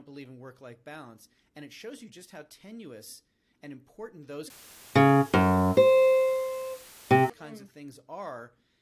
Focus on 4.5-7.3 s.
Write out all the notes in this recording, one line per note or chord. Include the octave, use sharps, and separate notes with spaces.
C#3
F#2
C5
C3